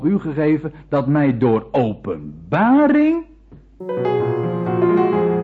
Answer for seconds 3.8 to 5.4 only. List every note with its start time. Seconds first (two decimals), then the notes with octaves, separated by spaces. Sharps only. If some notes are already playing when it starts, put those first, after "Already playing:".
Already playing: F#3
3.89 B4
3.97 B2
4.05 G#4
4.20 A#2
4.43 F3
4.66 A#2 F#4
4.82 F4
4.89 G#3
4.97 F#4
5.12 F2 G#4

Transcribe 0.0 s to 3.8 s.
u gegeven, dat mij door openbaring